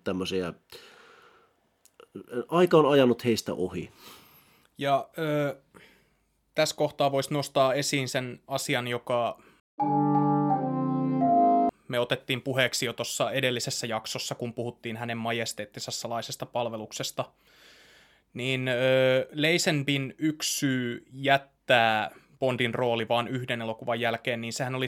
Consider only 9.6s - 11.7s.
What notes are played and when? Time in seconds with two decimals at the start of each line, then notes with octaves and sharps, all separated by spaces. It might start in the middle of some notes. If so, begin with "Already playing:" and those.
9.79 D3 G3 D4 G#5
10.15 G#5
10.50 D3 F3 C4 G5
11.21 A#2 G#3 C4 D#4 F5